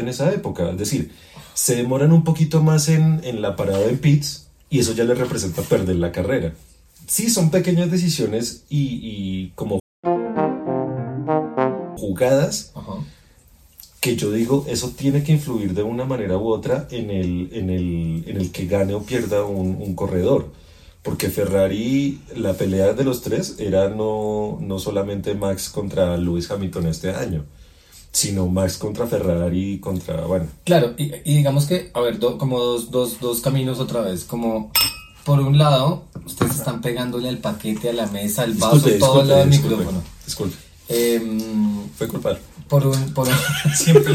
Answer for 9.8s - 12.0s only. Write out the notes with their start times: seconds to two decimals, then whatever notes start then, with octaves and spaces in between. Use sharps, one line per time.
10.05 F3 F4
10.15 A#3
10.26 A3
10.35 D#3 G3
10.46 C4
10.56 D#4
10.66 C3 F3
10.77 D#3
10.87 C3
10.97 A#2
11.07 C3
11.17 D3
11.28 D#3 C4
11.43 A#3
11.58 C3 A3
11.69 G3
11.78 F3